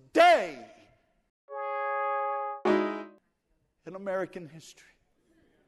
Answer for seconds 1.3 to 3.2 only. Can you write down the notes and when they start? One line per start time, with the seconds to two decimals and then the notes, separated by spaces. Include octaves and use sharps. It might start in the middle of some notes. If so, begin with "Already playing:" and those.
1.51 G#4 C#5
2.65 G#3 D#4 E4 F#4 D5 D#5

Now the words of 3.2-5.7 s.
in American history.